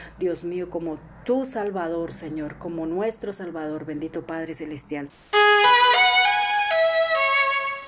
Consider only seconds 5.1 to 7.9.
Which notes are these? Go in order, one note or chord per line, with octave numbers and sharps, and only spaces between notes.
G#4
B4
F#5
G#5
E5
C#5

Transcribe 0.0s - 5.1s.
Dios mío, como tu Salvador, Señor, como nuestro Salvador, bendito Padre Celestial.